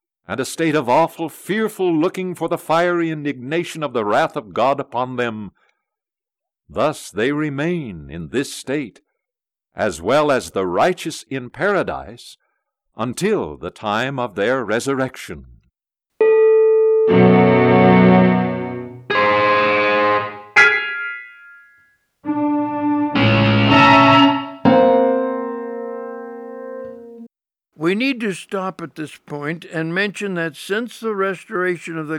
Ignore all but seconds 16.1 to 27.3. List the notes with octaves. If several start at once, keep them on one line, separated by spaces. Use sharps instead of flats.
A4
F#2 B2 F#3
G#4 C5
F6 G#6 B6 C7 D7 D#7
D4
A1 G#3 C#4
C#4 E5 A5 A#5
A#3 C4 F#5